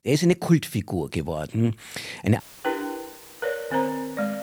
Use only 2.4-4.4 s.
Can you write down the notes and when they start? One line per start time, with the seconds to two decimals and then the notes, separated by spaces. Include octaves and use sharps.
2.64 D4 E4 G4 A#4 B4 G5
3.42 A#4 B4 C#5 D5
3.71 D#3 C4 A#4 C5 A#5
4.17 G#3 D5